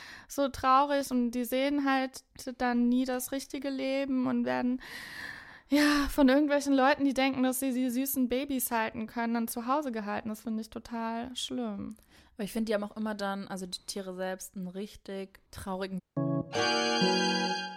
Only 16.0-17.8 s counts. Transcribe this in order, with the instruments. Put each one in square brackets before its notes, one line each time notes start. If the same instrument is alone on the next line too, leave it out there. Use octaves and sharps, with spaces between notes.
[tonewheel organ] C#3 E3 C#4
[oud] A#3 E4 F#4 [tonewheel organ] D5 F#5 [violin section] G#5 F6 G6
[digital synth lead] F#3 [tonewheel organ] B4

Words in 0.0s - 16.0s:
so traurig und die sehen halt dann nie das richtige Leben und werden ja, von irgendwelchen Leuten, die denken, dass sie die süßen Babys halten können, dann zu Hause gehalten. Das finde ich total schlimm. Aber ich finde, die haben auch immer dann, also die Tiere selbst, einen richtig traurigen